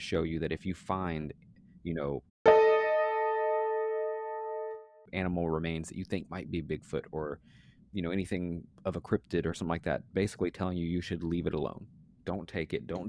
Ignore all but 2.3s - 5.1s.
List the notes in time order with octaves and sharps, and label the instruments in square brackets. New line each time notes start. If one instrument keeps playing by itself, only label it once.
[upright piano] A4 D#5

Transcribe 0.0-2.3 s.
show you that if you find, you know,